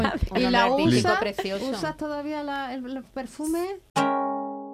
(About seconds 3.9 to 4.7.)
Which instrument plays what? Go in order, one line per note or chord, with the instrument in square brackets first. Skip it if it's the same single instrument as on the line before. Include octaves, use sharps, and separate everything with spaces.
[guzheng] G#3 C#4 A#4 E5 G5